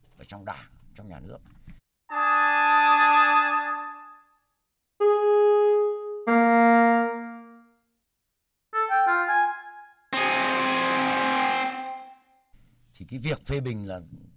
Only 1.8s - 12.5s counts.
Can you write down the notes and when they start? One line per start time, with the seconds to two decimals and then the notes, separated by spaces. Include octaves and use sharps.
2.11 D4 G#5 A5 D#6
5.01 G#4
6.28 A#3
8.74 A4
8.90 G5
9.07 F4
9.29 G#5
10.13 C4 G#4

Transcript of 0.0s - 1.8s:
ở trong đảng, trong nhà nước,